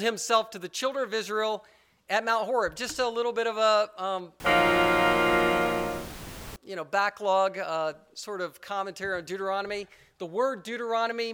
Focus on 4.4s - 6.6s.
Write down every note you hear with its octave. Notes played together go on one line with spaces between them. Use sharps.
A#2 F3 F#3 A#3 D#4 F4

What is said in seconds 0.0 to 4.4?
himself to the children of Israel at Mount Horeb. Just a little bit of a um,